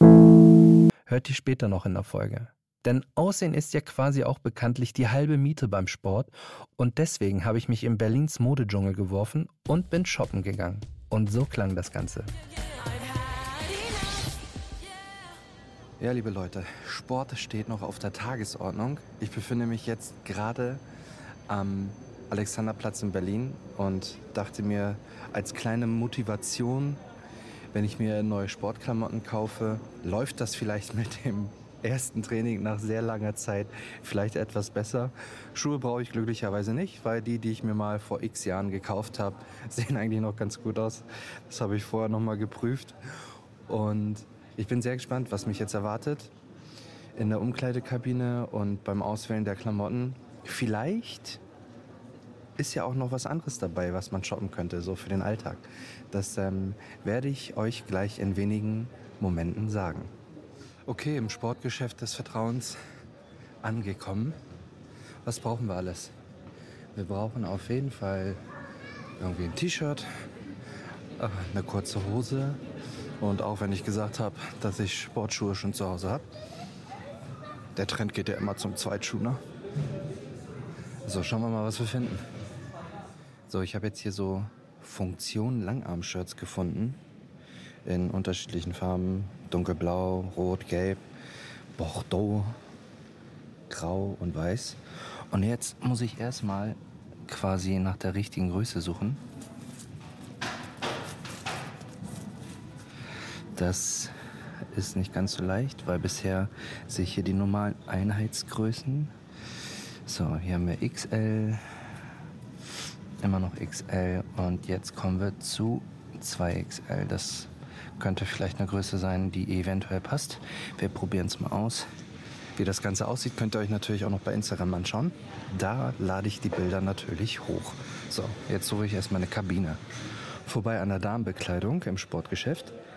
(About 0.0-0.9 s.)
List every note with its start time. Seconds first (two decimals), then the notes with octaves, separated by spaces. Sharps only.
0.01 E3 A3 E4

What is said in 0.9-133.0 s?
hört ihr später noch in der Folge. Denn Aussehen ist ja quasi auch bekanntlich die halbe Miete beim Sport und deswegen habe ich mich in Berlins Modedschungel geworfen und bin shoppen gegangen. Und so klang das Ganze. Ja, liebe Leute, Sport steht noch auf der Tagesordnung. Ich befinde mich jetzt gerade am Alexanderplatz in Berlin und dachte mir, als kleine Motivation, wenn ich mir neue Sportklamotten kaufe, läuft das vielleicht mit dem ersten Training nach sehr langer Zeit vielleicht etwas besser. Schuhe brauche ich glücklicherweise nicht, weil die, die ich mir mal vor x Jahren gekauft habe, sehen eigentlich noch ganz gut aus. Das habe ich vorher noch mal geprüft und ich bin sehr gespannt, was mich jetzt erwartet in der Umkleidekabine und beim Auswählen der Klamotten. Vielleicht ist ja auch noch was anderes dabei, was man shoppen könnte, so für den Alltag. Das ähm, werde ich euch gleich in wenigen Momenten sagen. Okay, im Sportgeschäft des Vertrauens angekommen. Was brauchen wir alles? Wir brauchen auf jeden Fall irgendwie ein T-Shirt, äh, eine kurze Hose, und auch wenn ich gesagt habe, dass ich Sportschuhe schon zu Hause habe, der Trend geht ja immer zum Zweitschuh, ne? So, schauen wir mal, was wir finden. So, ich habe jetzt hier so Funktion Langarm-Shirts gefunden. In unterschiedlichen Farben. Dunkelblau, Rot, Gelb, Bordeaux, Grau und Weiß. Und jetzt muss ich erstmal quasi nach der richtigen Größe suchen. Das ist nicht ganz so leicht, weil bisher sehe ich hier die normalen Einheitsgrößen. So, hier haben wir XL, immer noch XL und jetzt kommen wir zu 2XL. Das könnte vielleicht eine Größe sein, die eventuell passt. Wir probieren es mal aus. Wie das Ganze aussieht, könnt ihr euch natürlich auch noch bei Instagram anschauen. Da lade ich die Bilder natürlich hoch. So, jetzt suche ich erstmal eine Kabine. Vorbei an der Damenbekleidung im Sportgeschäft